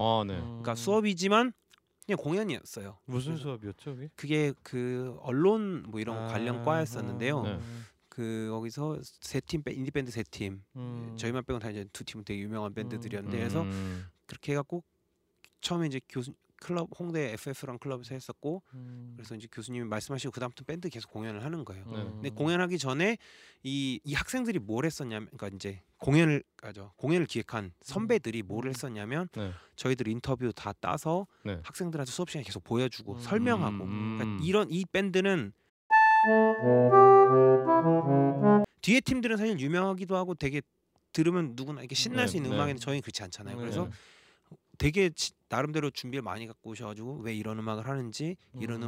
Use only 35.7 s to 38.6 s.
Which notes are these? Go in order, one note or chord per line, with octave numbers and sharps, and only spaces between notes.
A5
A3
B2
G4
C3
E4
E3
C#3
G#3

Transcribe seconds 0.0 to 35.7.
아, 네. 그러니까 수업이지만 그냥 공연이었어요. 무슨 수업이었죠? 그게? 그게 그 언론 뭐 이런 아, 관련 과였었는데요. 네. 그 거기서 세팀 인디 밴드 세 팀, 음. 저희만 빼고 다 이제 두 팀은 되게 유명한 밴드들이었는데 그래서 음. 그렇게 해갖고 처음에 이제 교수 클럽 홍대 FF랑 클럽에서 했었고 음. 그래서 이제 교수님이 말씀하시고 그 다음부터 밴드 계속 공연을 하는 거예요. 네. 근데 공연하기 전에 이, 이 학생들이 뭘 했었냐면 그러니까 이제 공연을 가죠 공연을 기획한 선배들이 뭘 했었냐면 네. 저희들 인터뷰 다 따서 네. 학생들한테 수업 시간에 계속 보여주고 음. 설명하고 음. 그러니까 이런 이 밴드는